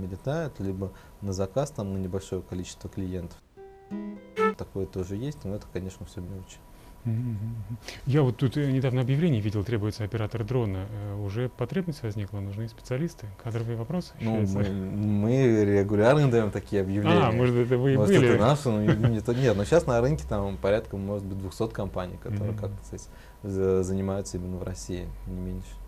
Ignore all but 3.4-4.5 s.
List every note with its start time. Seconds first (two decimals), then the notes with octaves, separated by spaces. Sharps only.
3.57 G4
3.91 G#3 E4
4.16 C5
4.37 G3 G#3 A4